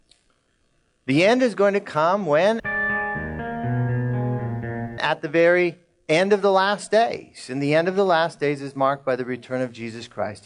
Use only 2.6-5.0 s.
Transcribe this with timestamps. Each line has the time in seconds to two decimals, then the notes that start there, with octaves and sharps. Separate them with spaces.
2.65 G#3 D5
2.89 G#3
3.15 D#2
3.39 A#3
3.64 B2
3.89 B2
4.13 G#3
4.39 A#2
4.63 A#2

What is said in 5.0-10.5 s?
At the very end of the last days. And the end of the last days is marked by the return of Jesus Christ.